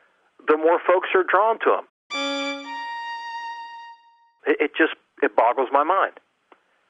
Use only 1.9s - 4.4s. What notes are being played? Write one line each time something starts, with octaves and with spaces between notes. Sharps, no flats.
C#4 D6
A#5